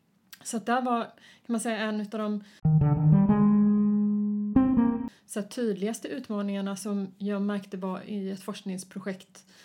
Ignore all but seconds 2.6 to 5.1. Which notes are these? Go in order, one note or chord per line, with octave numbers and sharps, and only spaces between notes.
D#3
D3
D#3
G3
G#3
C4
A#3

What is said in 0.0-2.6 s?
Så att där var kan man säga, en av de